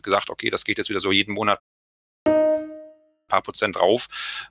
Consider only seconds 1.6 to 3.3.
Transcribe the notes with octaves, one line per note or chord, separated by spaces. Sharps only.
D#4